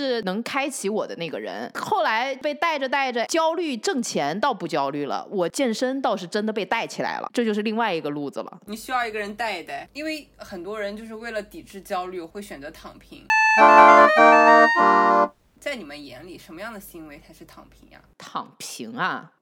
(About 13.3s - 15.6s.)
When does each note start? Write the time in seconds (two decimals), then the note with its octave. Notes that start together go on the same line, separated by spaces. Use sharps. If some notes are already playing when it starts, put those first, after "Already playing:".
Already playing: A5
13.58 A3 D4 F4 G5
13.68 A5
13.77 G5
13.87 F5
13.97 D5
14.07 D#5
14.17 A#3 D#4 G5
14.32 A5
14.47 A#5
14.76 G3 A#3 D4 F4